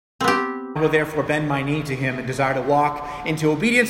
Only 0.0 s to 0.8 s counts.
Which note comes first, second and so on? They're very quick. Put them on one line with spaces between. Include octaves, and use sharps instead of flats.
C4 B3 G4